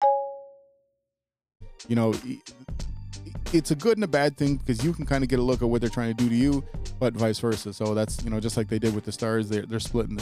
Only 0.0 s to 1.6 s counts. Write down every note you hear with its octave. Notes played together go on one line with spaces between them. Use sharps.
C#5 G#5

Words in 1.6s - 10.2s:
you know, it's a good and a bad thing because you can kind of get a look at what they're trying to do to you, but vice versa. So that's you know just like they did with the Stars, they're they're splitting the